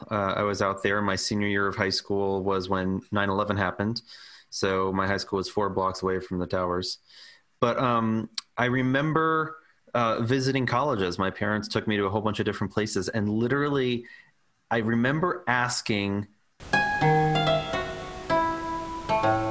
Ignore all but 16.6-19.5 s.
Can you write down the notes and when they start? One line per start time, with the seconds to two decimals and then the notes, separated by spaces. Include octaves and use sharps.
16.73 G#5
17.01 D#3
17.35 F5
17.47 E5
17.73 F#4
18.30 E4
19.09 A3
19.23 A2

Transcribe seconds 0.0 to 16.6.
Uh, I was out there. My senior year of high school was when 9 11 happened. So my high school was four blocks away from the towers. But um, I remember uh, visiting colleges. My parents took me to a whole bunch of different places, and literally, I remember asking